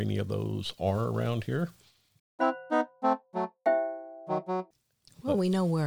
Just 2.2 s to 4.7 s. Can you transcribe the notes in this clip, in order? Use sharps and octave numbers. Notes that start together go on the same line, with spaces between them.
C4 E4 C5 F#5 B5
B3 D#4
A3 C4
F#3 A3
E4 G4 C5 E5 G5
D#3 F#3
F#3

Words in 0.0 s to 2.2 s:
any of those are around here.